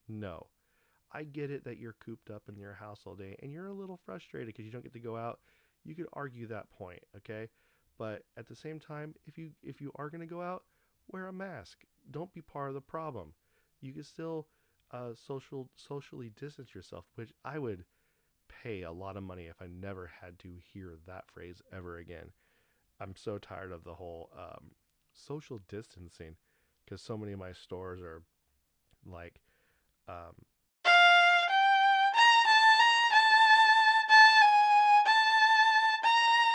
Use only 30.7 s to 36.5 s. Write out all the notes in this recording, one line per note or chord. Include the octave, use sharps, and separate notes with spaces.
F5
G5
A#5
A5
A#5
A5
A5
G#5
A5
A#5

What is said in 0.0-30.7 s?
No. I get it that you're cooped up in your house all day and you're a little frustrated because you don't get to go out. You could argue that point, okay? But at the same time, if you if you are going to go out, wear a mask. Don't be part of the problem. You can still uh, social socially distance yourself, which I would pay a lot of money if I never had to hear that phrase ever again. I'm so tired of the whole um, social distancing because so many of my stores are like um,